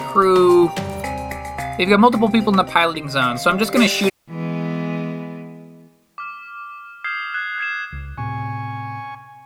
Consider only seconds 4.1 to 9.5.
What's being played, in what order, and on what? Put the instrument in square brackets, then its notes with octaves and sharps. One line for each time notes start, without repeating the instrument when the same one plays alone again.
[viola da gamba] E3 G#3 B3
[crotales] D6 F6
D#6 F6 G6 G#6 C7 E7
F6 F#6 G#6 E7
F#6 G#6 C7 E7
[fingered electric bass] C#2
[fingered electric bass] A2 C3 [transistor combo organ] G#5 C#6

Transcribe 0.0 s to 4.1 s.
crew. They've got multiple people in the piloting zone, so I'm just gonna shoot